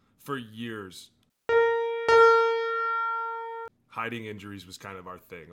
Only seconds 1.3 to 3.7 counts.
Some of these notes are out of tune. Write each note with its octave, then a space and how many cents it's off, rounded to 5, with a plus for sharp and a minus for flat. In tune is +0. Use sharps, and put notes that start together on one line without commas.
A#4 -15
A#4 -35